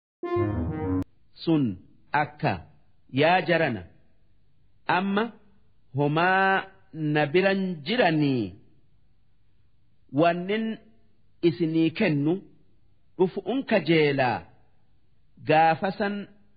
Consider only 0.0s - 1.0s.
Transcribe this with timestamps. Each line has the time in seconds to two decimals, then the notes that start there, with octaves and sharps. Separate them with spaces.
0.23 F4
0.36 G#2
0.51 E2
0.68 D#3
0.82 F#2